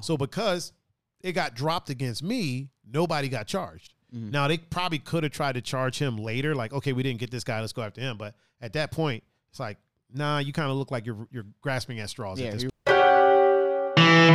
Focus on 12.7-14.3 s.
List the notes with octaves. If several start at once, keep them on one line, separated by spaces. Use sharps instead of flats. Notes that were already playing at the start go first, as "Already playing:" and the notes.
C#4 G4 F#5
E3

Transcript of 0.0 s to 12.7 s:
So because it got dropped against me, nobody got charged. Mm-hmm. Now they probably could have tried to charge him later, like, okay, we didn't get this guy, let's go after him. But at that point, it's like, nah, you kind of look like you're you're grasping at straws Yeah, at this you're